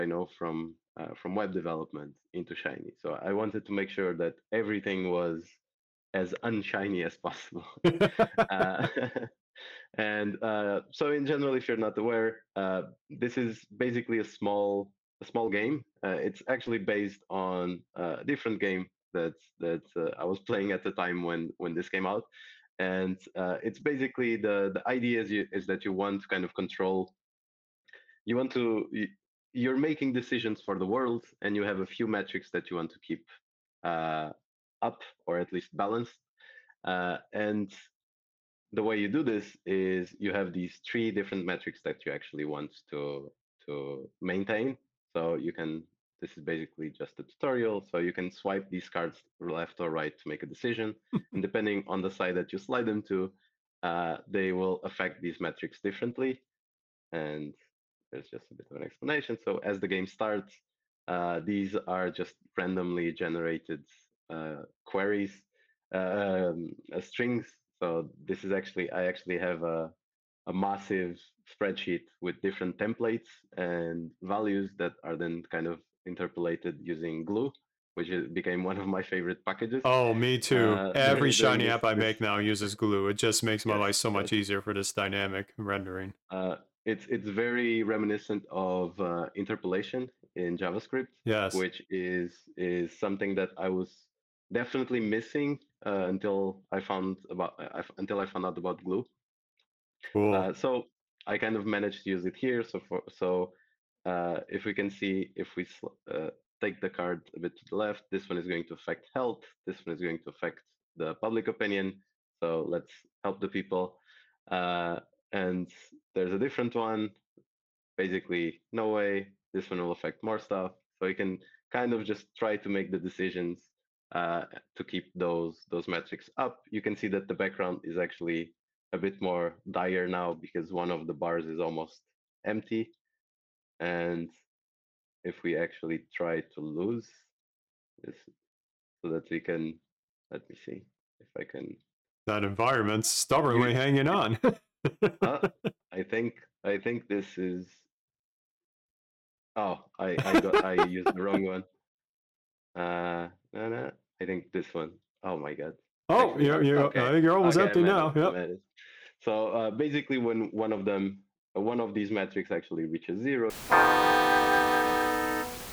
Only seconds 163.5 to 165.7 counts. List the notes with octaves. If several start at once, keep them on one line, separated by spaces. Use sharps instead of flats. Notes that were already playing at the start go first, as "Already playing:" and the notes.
F2 D#3 F3 B3 D#4 G4 A4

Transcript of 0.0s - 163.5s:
know from uh, from web development into Shiny. So I wanted to make sure that everything was as unshiny as possible. uh, and uh, so in general, if you're not aware, uh, this is basically a small a small game. Uh, it's actually based on a different game that that uh, I was playing at the time when when this came out. And uh, it's basically the the idea is, you, is that you want to kind of control you want to you're making decisions for the world and you have a few metrics that you want to keep uh, up or at least balanced. Uh, and the way you do this is you have these three different metrics that you actually want to to maintain. So you can this is basically just a tutorial. So you can swipe these cards left or right to make a decision. and depending on the side that you slide them to, uh, they will affect these metrics differently. And there's just a bit of an explanation. So as the game starts, uh, these are just randomly generated uh, queries, um, uh, strings. So this is actually, I actually have a, a massive spreadsheet with different templates and values that are then kind of interpolated using glue which became one of my favorite packages. Oh, me too. Uh, Every Shiny app I make now uses Glue. It just makes my life so much easier for this dynamic rendering. Uh, it's it's very reminiscent of uh, interpolation in JavaScript. Yes. Which is is something that I was definitely missing uh, until I found about uh, until I found out about Glue. Cool. Uh, so I kind of managed to use it here. So for so uh, if we can see if we uh, take the card a bit to the left, this one is going to affect health. This one is going to affect the public opinion. So let's help the people. Uh, and there's a different one. Basically, no way. This one will affect more stuff. So you can kind of just try to make the decisions uh, to keep those those metrics up. You can see that the background is actually a bit more dire now because one of the bars is almost empty. And if we actually try to lose this so that we can, let me see if I can. That environment's stubbornly hanging on. uh, I think I think this is. Oh, I I got I used the wrong one. Uh, no, no, I think this one. Oh my god. Oh, Actually, you're, you're okay. I think you're almost okay, empty now. Yeah. So uh, basically, when one of them, uh, one of these metrics actually reaches zero,